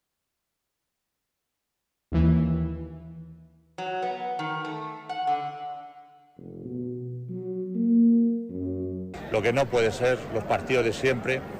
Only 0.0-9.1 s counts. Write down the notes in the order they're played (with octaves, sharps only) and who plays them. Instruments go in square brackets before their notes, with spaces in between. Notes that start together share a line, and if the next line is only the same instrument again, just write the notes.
[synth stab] D#2 E3
[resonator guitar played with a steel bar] F#3
B3
D#3
A3
F#5
D3
[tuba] F1
B2
F#3
A#3
F#2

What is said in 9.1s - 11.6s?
Lo que no puede ser los partidos de siempre